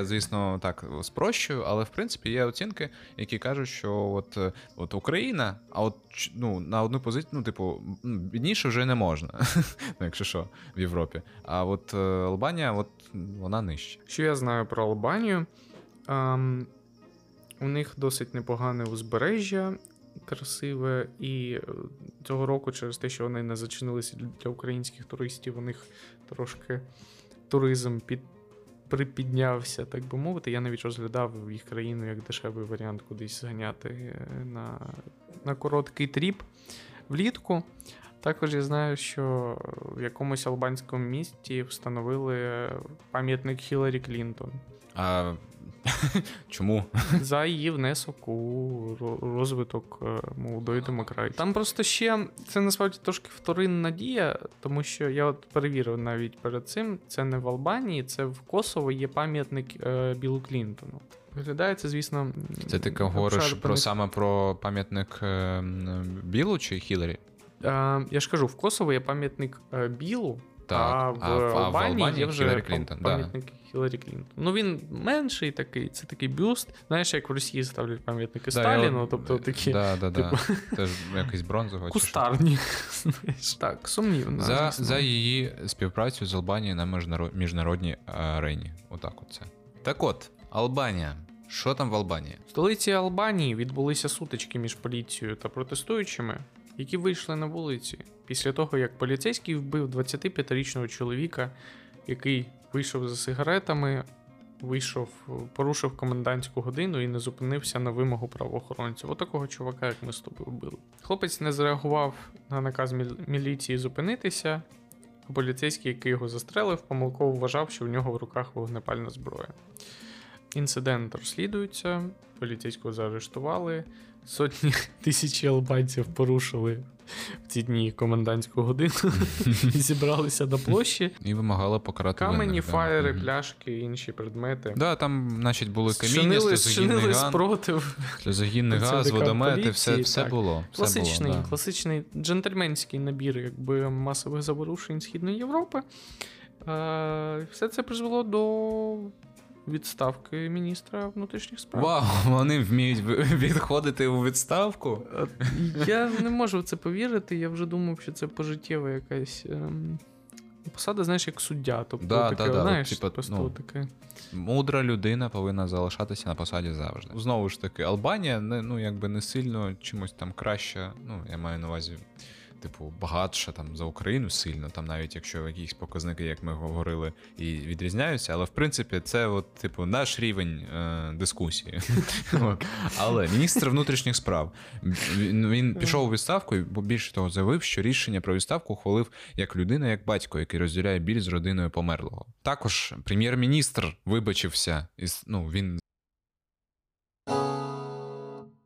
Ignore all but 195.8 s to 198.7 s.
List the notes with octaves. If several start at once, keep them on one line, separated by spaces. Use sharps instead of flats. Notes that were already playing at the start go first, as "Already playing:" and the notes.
C#3 A3 B3 C#4 G#4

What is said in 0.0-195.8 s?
звісно так спрощую, але в принципі є оцінки, які кажуть, що от от Україна, а от ну на одну позицію, ну типу, бідніше вже не можна, ну якщо що, в Європі. А от е, Албанія, от вона нижче. Що я знаю про Албанію? Um, у них досить непогане узбережжя, красиве, і е, цього року, через те, що вони не зачинилися для українських туристів, у них трошки туризм під. Припіднявся, так би мовити. Я навіть розглядав їх країну як дешевий варіант кудись зганяти е, на на короткий тріп влітку. Також я знаю, що в якомусь албанському місті встановили пам'ятник Хіларі Клінтон. А Чому? За її внесок у розвиток е, молодої демократії. Там просто ще це насправді трошки вторинна дія, тому що я от перевірив навіть перед цим. Це не в Албанії, це в Косово є пам'ятник е, Білу Клінтону. Виглядає це, звісно. Це ти говориш про саме про пам'ятник е, Білу чи Хіларі? Я ж кажу, в Косово є пам'ятник Білу. Так, а в, а, в Албанії є вже Хіларі Клінтон. Пам'ятник да. Хіларі Клінтон. Ну він менший такий, це такий бюст. Знаєш, як в Росії ставлять пам'ятники да, Сталіну, я... тобто такі. Да, да, типу... Теж якийсь бронзовий. Кустарні. Так, сумнівно. За за її співпрацю з Албанією на міжнародній арені. Отак от це. Так от, Албанія. Що там в Албанії? В столиці Албанії відбулися сутички між поліцією та протестуючими які вийшли на вулиці після того, як поліцейський вбив 25-річного чоловіка, який вийшов за сигаретами, вийшов, порушив комендантську годину і не зупинився на вимогу правоохоронців. Отакого чувака, як ми з тобою вбили. Хлопець не зреагував на наказ міліції зупинитися. а Поліцейський, який його застрелив, помилково вважав, що в нього в руках вогнепальна зброя. Інцидент розслідується, поліцейського заарештували, сотні тисячі албанців порушили в ці дні комендантську годину і зібралися на площі. І вимагала покарати Камені, фаєри, пляшки, інші предмети. Да, там, значить, були каміння, сльозогінний спротив. сльозогінний газ, водомети, все, все було. Класичний, класичний джентльменський набір якби, масових заворушень Східної Європи. Е, все це призвело до відставки міністра внутрішніх справ. Вау, вони вміють відходити у відставку. Я не можу в це повірити. Я вже думав, що це пожиттєва якась. ем, Посада, знаєш, як суддя. Тобто, Да, таке, да, да, знаєш, типа, просто ну, таке. Мудра людина повинна залишатися на посаді завжди. Знову ж таки, Албанія не, ну, якби не сильно чимось там краще. Ну, я маю на увазі, типу, багатша там за Україну сильно, там навіть якщо якісь показники, як ми говорили, і відрізняються, але в принципі це, от, типу, наш рівень е, дискусії. Але міністр внутрішніх справ він, пішов у відставку, і бо більше того заявив, що рішення про відставку ухвалив як людина, як батько, який розділяє біль з родиною померлого. Також прем'єр-міністр вибачився, ну, він